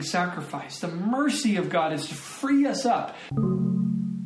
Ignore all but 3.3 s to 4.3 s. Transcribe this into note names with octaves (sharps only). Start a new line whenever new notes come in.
C#3
A3
F#3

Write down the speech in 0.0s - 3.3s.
sacrifice. The mercy of God is to free us up,